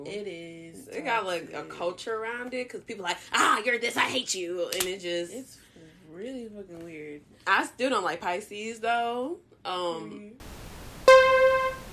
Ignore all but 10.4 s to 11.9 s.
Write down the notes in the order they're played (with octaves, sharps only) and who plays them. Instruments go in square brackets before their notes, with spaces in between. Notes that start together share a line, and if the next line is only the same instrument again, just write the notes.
[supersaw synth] C5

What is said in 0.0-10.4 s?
It is. it got like a culture around it because people like, ah, you're this, I hate you, and it just. It's really fucking weird. I still don't like Pisces though. Um, Mhm.